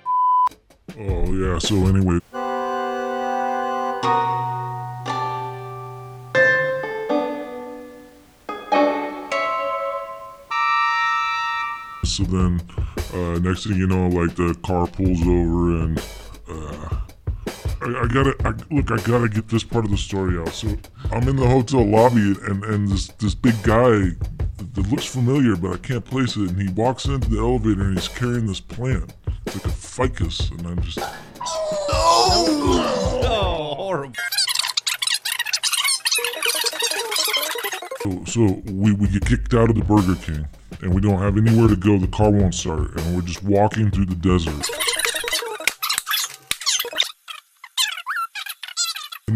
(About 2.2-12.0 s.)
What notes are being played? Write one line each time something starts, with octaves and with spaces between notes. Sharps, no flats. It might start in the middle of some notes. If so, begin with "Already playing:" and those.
B3 G4 C5 F#6
B2 F#4 A#4 F#5 D#6
G4 D5 A5
D3 C5 A6
A4
B3 D4
G#4
D4 F#4 A4 D#5 G#5
C#5 E5 C6
A#5 D6 E6